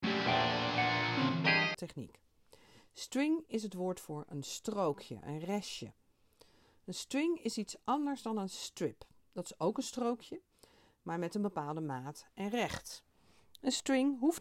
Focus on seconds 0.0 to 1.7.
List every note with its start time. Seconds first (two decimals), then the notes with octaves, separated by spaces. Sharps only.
0.04 F#2 G3 A3 G4
0.26 E2 A#2 D4 C5 G5
0.78 F#5
1.17 D3 C4 C#4
1.31 E3
1.46 G2 G4 G#4 D#5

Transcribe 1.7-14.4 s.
techniek. String is het woord voor een strookje, een restje. Een string is iets anders dan een strip. Dat is ook een strookje, maar met een bepaalde maat en recht. Een string hoeft